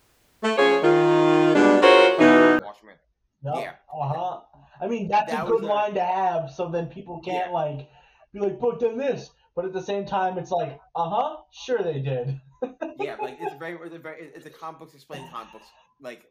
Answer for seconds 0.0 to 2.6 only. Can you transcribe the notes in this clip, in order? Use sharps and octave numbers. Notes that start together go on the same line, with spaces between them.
A3
F3 C#4 G#4 C#5
D#3 F4
B2 G3 G#3 D4
F4 F#4 G#4 A#4 C5 C#5
B2 E3 D#4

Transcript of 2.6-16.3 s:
Martian Manhunter. No. Yeah. Uh huh. I mean, that's That a good was a- line to have, so then people can't Yeah. like be like, "But then this." But at the same time, it's like, "Uh huh, sure they did." yeah, like it's very, it's a very, it's a comic books explain comic books like